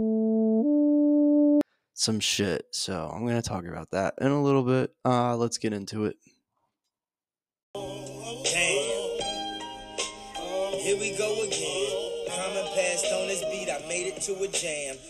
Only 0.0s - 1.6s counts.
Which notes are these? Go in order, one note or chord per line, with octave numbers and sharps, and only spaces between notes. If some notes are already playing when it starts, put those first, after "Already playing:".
Already playing: A3
D4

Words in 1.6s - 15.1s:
some shit. So I'm gonna talk about that in a little bit. Uh, let's get into it. Here we go again. Common past on this beat, I made it to a jam.